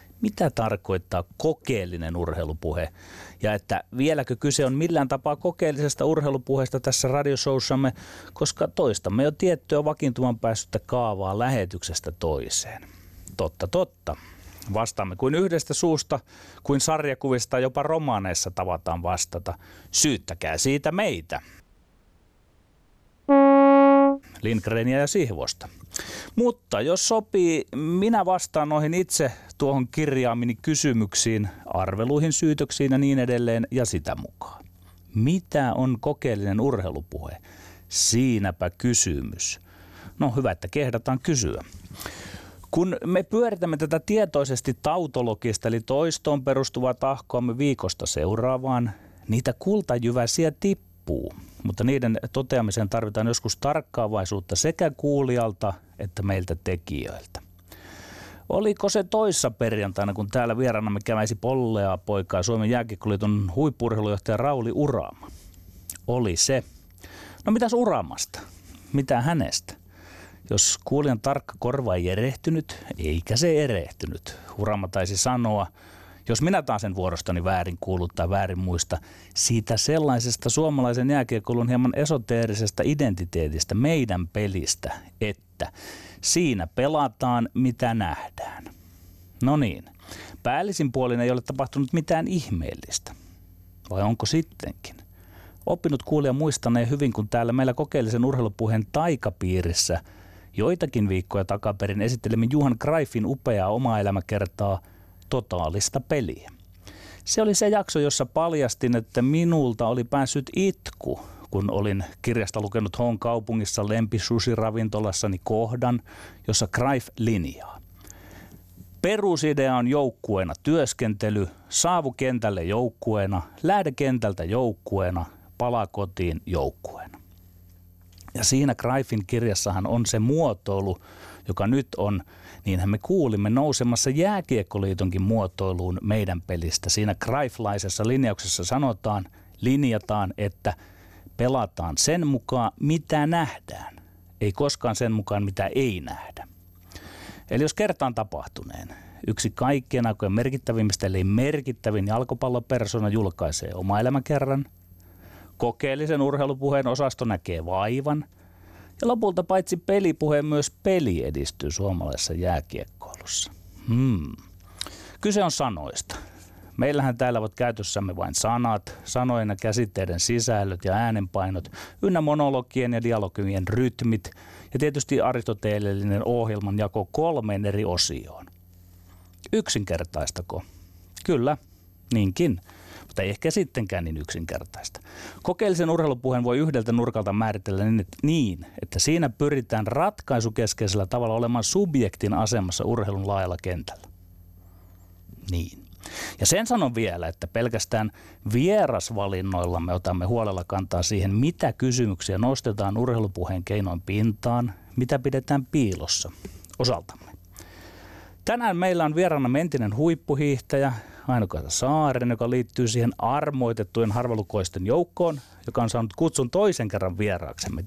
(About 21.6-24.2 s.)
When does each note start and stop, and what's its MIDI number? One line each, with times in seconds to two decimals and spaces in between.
23.30 24.12 61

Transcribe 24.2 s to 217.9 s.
Lindgrenia ja Sihvosta. Mutta jos sopii, minä vastaan noihin itse tuohon kirjaamini kysymyksiin, arveluihin, syytöksiin ja niin edelleen ja sitä mukaan. Mitä on kokeellinen urheilupuhe? Siinäpä kysymys. No hyvä, että kehdataan kysyä. Kun me pyöritämme tätä tietoisesti tautologista eli toistoon perustuvaa tahkoamme viikosta seuraavaan, niitä kultajyväsiä tippuu, mutta niiden toteamiseen tarvitaan joskus tarkkaavaisuutta sekä kuulijalta että meiltä tekijöiltä. Oliko se toissa perjantaina, kun täällä vieraanamme käväisi pollea poikaa Suomen jääkiekkoliiton huippurheilujohtaja Rauli Uraama? Oli se. No mitäs Uraamasta? Mitä hänestä? Jos kuulijan tarkka korva ei erehtynyt, eikä se erehtynyt. Uraama taisi sanoa, jos minä taas sen vuorostani väärin kuulut tai väärin muista, siitä sellaisesta suomalaisen jääkiekkoilun hieman esoteerisesta identiteetistä, meidän pelistä, että siinä pelataan mitä nähdään. No niin, päällisin puolin ei ole tapahtunut mitään ihmeellistä. Vai onko sittenkin? Oppinut kuulija muistanee hyvin, kun täällä meillä kokeellisen urheilupuheen taikapiirissä joitakin viikkoja takaperin esittelimme Juhan Greifin upeaa omaa elämäkertaa– totaalista peliä. Se oli se jakso, jossa paljastin, että minulta oli päässyt itku, kun olin kirjasta lukenut Hon kaupungissa lempisushiravintolassani kohdan, jossa Greif linjaa. Perusidea on joukkueena työskentely, saavu kentälle joukkueena, lähde kentältä joukkueena, palaa kotiin joukkueena. Ja siinä Greifin kirjassahan on se muotoilu, joka nyt on, niinhän me kuulimme nousemassa jääkiekkoliitonkin muotoiluun meidän pelistä. Siinä Greiflaisessa linjauksessa sanotaan, linjataan, että pelataan sen mukaan, mitä nähdään. Ei koskaan sen mukaan, mitä ei nähdä. Eli jos kertaan tapahtuneen, yksi kaikkien aikojen merkittävimmistä, eli merkittävin jalkapallopersona julkaisee oma elämäkerran, kokeellisen urheilupuheen osasto näkee vaivan– ja lopulta paitsi pelipuhe myös peli edistyy suomalaisessa jääkiekkoilussa. Hmm. Kyse on sanoista. Meillähän täällä ovat käytössämme vain sanat, sanojen ja käsitteiden sisällöt ja äänenpainot, ynnä monologien ja dialogien rytmit ja tietysti aristoteellinen ohjelman jako kolmeen eri osioon. Yksinkertaistako? Kyllä, niinkin mutta ei ehkä sittenkään niin yksinkertaista. Kokeellisen urheilupuheen voi yhdeltä nurkalta määritellä niin, että siinä pyritään ratkaisukeskeisellä tavalla olemaan subjektin asemassa urheilun laajalla kentällä. Niin. Ja sen sanon vielä, että pelkästään vierasvalinnoilla me otamme huolella kantaa siihen, mitä kysymyksiä nostetaan urheilupuheen keinoin pintaan, mitä pidetään piilossa osaltamme. Tänään meillä on vieraana entinen huippuhiihtäjä, Aino-Kaisa Saaren, joka liittyy siihen armoitettujen harvalukoisten joukkoon, joka on saanut kutsun toisen kerran vieraaksemme.